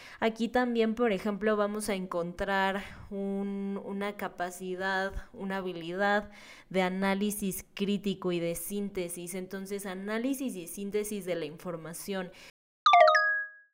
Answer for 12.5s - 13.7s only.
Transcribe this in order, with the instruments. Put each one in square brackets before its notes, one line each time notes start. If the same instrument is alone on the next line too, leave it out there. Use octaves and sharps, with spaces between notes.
[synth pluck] D6
F5
D#5
D#6
G#6